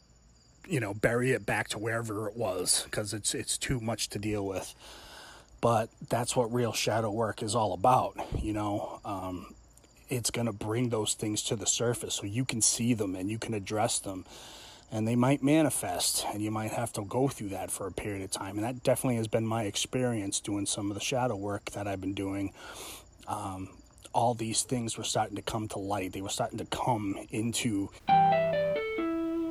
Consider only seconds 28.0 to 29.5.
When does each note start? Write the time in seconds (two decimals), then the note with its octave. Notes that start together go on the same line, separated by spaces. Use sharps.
28.09 G2 E3 G3 G5
28.32 E5
28.53 D5
28.76 A4
28.98 E4